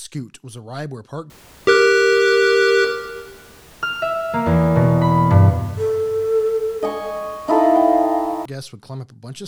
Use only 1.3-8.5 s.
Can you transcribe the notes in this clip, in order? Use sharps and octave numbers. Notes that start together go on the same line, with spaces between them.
G4 A#4 F#6
F6
E5
A#3
E2
B2
B5
G2
A4
D#5 G#5 C#6
D#4 E4 A4 F5
G5